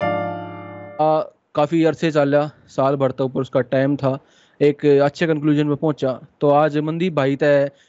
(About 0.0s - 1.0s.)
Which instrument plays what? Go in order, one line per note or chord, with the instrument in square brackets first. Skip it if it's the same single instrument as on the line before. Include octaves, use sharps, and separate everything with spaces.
[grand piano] G#2 F3 G#3 D4 D5 F5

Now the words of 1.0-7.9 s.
काफ़ी अरसे चाल साल भर तक ऊपर उसका टाइम था। एक अच्छे कंक्लूजन में पहुँचा। तो आज मनदीप भाई तय